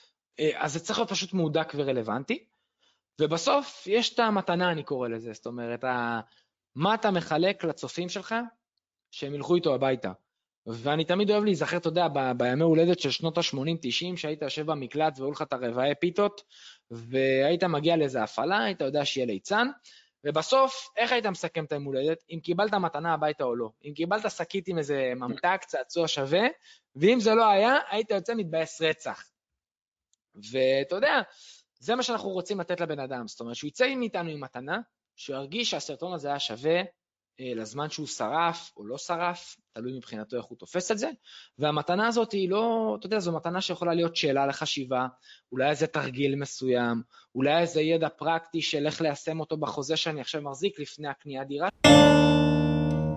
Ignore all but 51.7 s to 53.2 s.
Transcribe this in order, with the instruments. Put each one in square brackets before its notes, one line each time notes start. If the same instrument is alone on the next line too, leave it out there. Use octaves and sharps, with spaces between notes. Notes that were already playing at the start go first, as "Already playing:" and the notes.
[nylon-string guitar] D#2 [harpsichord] D4